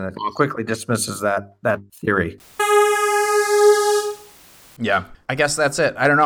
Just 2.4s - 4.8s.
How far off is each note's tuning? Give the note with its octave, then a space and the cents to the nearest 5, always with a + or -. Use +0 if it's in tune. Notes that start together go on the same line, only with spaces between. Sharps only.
G#4 +0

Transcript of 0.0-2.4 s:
It quickly dismisses that that theory.